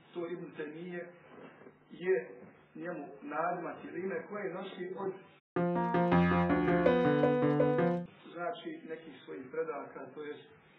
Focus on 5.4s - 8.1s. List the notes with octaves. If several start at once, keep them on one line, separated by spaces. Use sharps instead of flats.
F3
A#3
F3
F2
F3
D2
F3
B3
D3
B3
D3
B3
F3